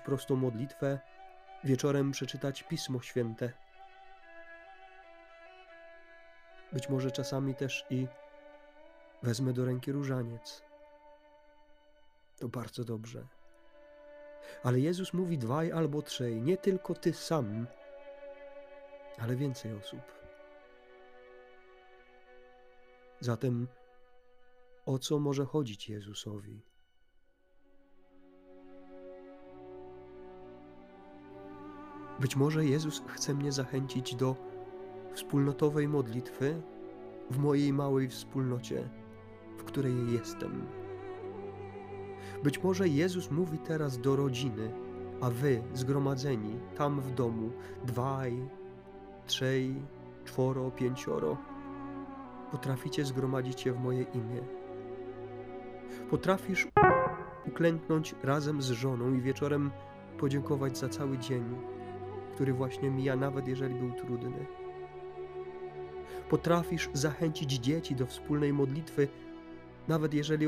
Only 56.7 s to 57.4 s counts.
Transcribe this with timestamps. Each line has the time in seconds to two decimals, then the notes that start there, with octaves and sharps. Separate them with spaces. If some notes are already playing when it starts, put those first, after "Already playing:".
56.77 G#4
56.84 F#4
56.90 C5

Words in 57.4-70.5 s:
uklęknąć razem z żoną i wieczorem podziękować za cały dzień, który właśnie mija, nawet jeżeli był trudny. Potrafisz zachęcić dzieci do wspólnej modlitwy, nawet jeżeli